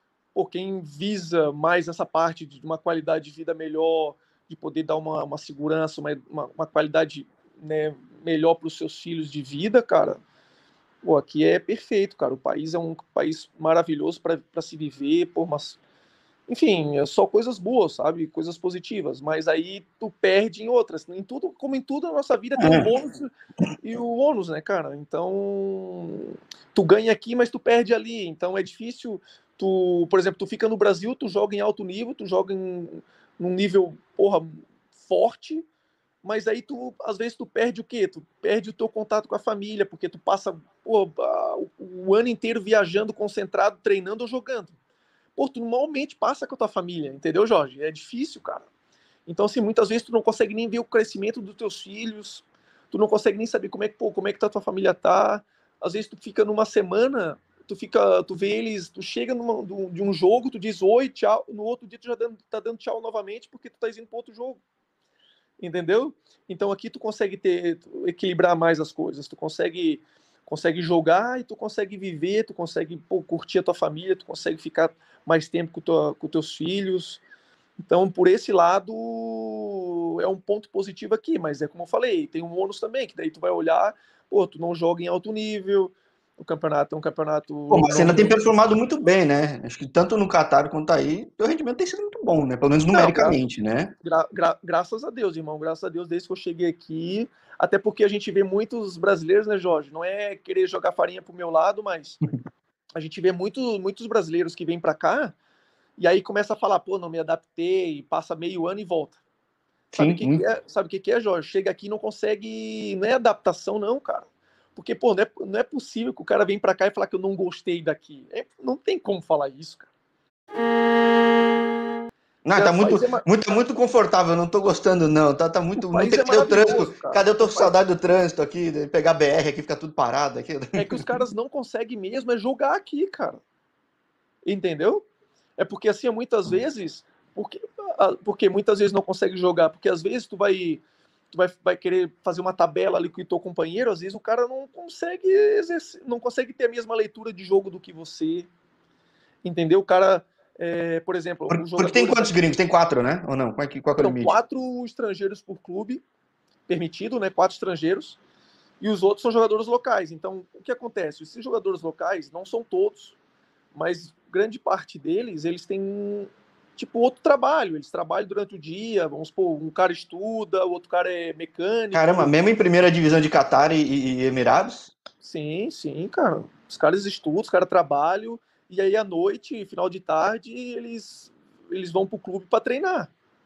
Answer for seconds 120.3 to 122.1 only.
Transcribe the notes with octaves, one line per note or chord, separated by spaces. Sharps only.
A#3 G#4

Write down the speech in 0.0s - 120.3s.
pô, quem visa mais essa parte de uma qualidade de vida melhor, de poder dar uma, uma segurança, uma, uma, uma qualidade né, melhor para os seus filhos de vida, cara, pô, aqui é perfeito, cara. O país é um país maravilhoso para se viver, por umas enfim, é só coisas boas, sabe? Coisas positivas, mas aí tu perde em outras. Em tudo, como em tudo na nossa vida tem o é. bônus e o ônus, né, cara? Então, tu ganha aqui, mas tu perde ali. Então é difícil tu, por exemplo, tu fica no Brasil, tu joga em alto nível, tu joga em num nível, porra, forte, mas aí tu, às vezes tu perde o quê? Tu perde o teu contato com a família, porque tu passa o, o ano inteiro viajando, concentrado, treinando ou jogando pô, tu normalmente passa com a tua família, entendeu, Jorge? É difícil, cara. Então, assim, muitas vezes tu não consegue nem ver o crescimento dos teus filhos, tu não consegue nem saber como é que, pô, como é que tá a tua família tá. Às vezes tu fica numa semana, tu fica, tu vê eles, tu chega numa, de um jogo, tu diz oi, tchau, no outro dia tu já dando, tá dando tchau novamente porque tu tá indo para outro jogo. Entendeu? Então aqui tu consegue ter, equilibrar mais as coisas, tu consegue consegue jogar e tu consegue viver, tu consegue pô, curtir a tua família, tu consegue ficar mais tempo com, tua, com teus filhos. Então, por esse lado, é um ponto positivo aqui, mas é como eu falei, tem um ônus também, que daí tu vai olhar, pô, tu não joga em alto nível, o campeonato é um campeonato. Pô, mas você ainda tem performado muito bem, né? Acho que tanto no Qatar quanto aí, o rendimento tem sido muito bom, né? Pelo menos numericamente, não, né? Gra gra graças a Deus, irmão. Graças a Deus, desde que eu cheguei aqui, até porque a gente vê muitos brasileiros, né, Jorge? Não é querer jogar farinha pro meu lado, mas a gente vê muito, muitos brasileiros que vêm para cá e aí começa a falar, pô, não me adaptei, passa meio ano e volta. Sabe o que, que, é, sabe que, que é, Jorge? Chega aqui e não consegue. Não é adaptação, não, cara. Porque, pô, não é, não é possível que o cara venha para cá e falar que eu não gostei daqui. É, não tem como falar isso, cara.